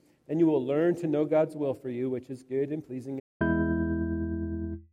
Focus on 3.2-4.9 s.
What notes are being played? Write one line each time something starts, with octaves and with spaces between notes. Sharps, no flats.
E2 G#3 E4 G6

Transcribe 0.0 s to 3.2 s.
Then you will learn to know God's will for you, which is good and pleasing